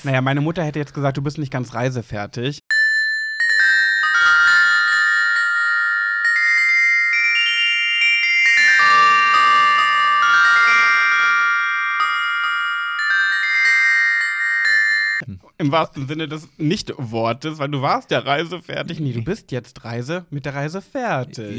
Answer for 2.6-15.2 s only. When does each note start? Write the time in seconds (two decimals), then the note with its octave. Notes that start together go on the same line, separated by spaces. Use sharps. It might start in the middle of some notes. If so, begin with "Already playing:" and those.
2.71 A6
3.40 A#6
3.50 A6
3.59 G6
4.03 D#6
4.14 F6
4.26 D#6
4.37 G6
4.47 A6
4.88 A#6
4.92 A6
5.36 A#6
6.25 A#6
6.36 C7
6.47 C7
6.58 A#6
6.69 C7
7.13 D7
7.24 D7
7.35 F7
7.46 G7
7.57 F7
8.01 D7
8.23 C7
8.46 A#6
8.57 A6
8.68 G6
8.79 D6
8.90 D6
9.34 D#6
9.78 D#6
10.22 F6
10.34 G6
10.45 A#6
10.56 C7
10.67 D7
11.12 F6
12.00 D#6
12.44 D#6
12.99 A6
13.10 G6
13.32 A#6
13.43 C7
13.54 C7
13.65 A#6
14.21 A#6
14.65 A6